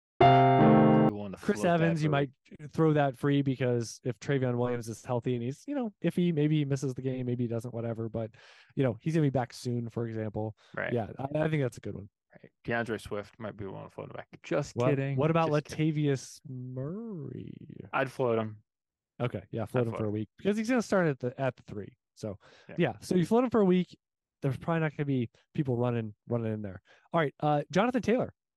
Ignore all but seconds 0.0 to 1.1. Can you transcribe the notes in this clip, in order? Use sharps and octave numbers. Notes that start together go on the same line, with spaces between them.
C3 F5
D#3 A3 C4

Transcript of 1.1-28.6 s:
willing to. Chris Evans, you might throw that free because if Trayveon Williams is healthy and he's, you know, if he maybe he misses the game, maybe he doesn't, whatever. But you know, he's gonna be back soon, for example. Right. Yeah, I, I think that's a good one. Right. D'Andre Swift might be willing to float him back. Just kidding. What about Just Latavius kidding. Murray? I'd float him. Okay, yeah, float I'd him float for a week because he's gonna start at the at the three. So yeah, yeah so you float him for a week. There's probably not going to be people running running in there. All right, uh, Jonathan Taylor